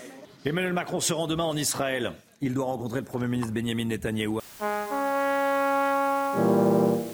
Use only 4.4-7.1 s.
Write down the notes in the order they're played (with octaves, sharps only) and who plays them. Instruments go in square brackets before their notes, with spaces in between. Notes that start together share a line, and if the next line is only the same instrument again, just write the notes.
[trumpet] G#3
C#4
[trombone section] A#2 E3 G3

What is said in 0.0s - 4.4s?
Emmanuel Macron se rend demain en Israël. Il doit rencontrer le Premier ministre Benjamin Netanyahu.